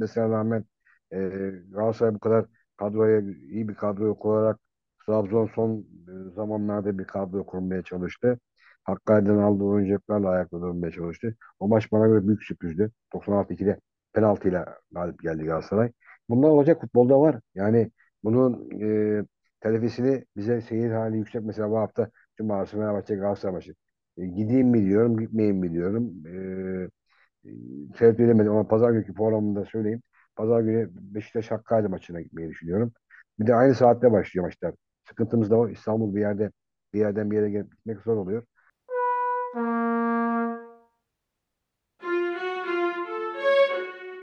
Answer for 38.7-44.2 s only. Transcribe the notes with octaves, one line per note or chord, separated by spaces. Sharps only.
B4
A#3
F4
F#4
F4
A4
C#5
F#4